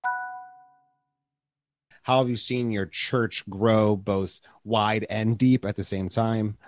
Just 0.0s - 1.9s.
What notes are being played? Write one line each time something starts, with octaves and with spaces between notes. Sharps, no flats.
F#5 B5 F#6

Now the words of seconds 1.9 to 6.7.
How have you seen your church grow both wide and deep at the same time?